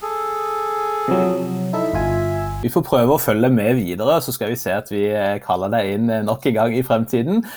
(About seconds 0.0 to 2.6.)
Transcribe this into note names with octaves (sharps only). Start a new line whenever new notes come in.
G#4 A4
C3 F3 F#3
D#4 E4 A4 E5
G1 F4 G#5